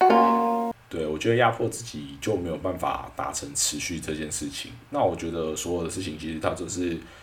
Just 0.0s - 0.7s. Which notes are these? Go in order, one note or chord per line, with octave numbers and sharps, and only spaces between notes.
F#4
A#3 C#4 F4